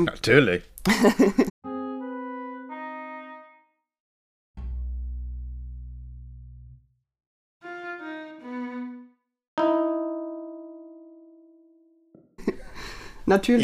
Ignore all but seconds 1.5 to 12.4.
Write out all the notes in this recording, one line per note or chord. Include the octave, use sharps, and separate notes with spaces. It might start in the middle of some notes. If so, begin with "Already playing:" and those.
C4 G#4
B4
D#4
B1 B2
F4
D#4
B3
D#4 E4